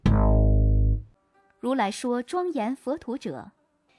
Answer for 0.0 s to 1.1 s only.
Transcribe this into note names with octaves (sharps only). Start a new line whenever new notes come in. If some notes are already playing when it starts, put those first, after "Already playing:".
G#1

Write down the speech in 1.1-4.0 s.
如来说庄严佛土者，